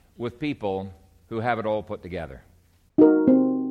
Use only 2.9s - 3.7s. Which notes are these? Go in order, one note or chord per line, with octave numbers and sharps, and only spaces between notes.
D#4 F#4 A#4
C4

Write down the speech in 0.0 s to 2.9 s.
with people who have it all put together.